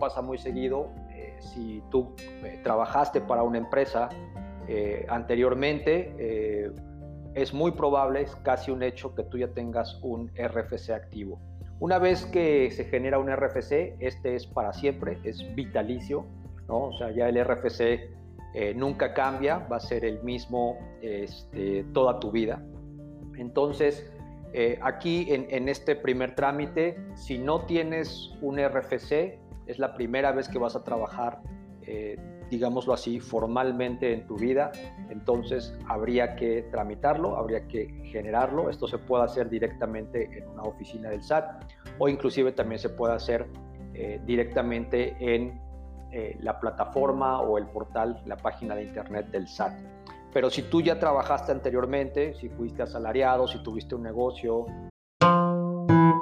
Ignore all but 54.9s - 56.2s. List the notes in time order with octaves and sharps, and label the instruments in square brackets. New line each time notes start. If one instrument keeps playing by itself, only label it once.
[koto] F3
[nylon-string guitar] E3